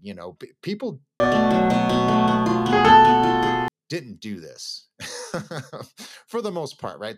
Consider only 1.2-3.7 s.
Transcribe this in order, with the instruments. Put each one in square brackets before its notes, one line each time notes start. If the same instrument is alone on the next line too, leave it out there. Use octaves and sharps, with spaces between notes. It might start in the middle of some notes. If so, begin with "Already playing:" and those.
Already playing: [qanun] B2 [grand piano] D5
[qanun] A3
F#3
B2
B2
A3
B3
F4
B3
[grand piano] G#4
[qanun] B3 [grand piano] A4
[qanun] B3
F4
G#4